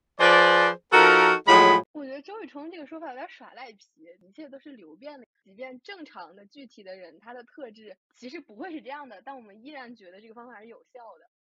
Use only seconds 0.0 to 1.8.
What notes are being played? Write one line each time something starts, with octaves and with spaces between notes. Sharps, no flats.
F3 G#4 B4 C5 D5
F3 D#4 F#4 A4 A#4
A2 F3 F#3 G#3 G#4 B5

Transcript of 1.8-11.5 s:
我觉得周雨冲这个说法有点耍赖皮，一切都是流变的。即便正常的具体的人，他的特质其实不会是这样的，但我们依然觉得这个方法是有效的。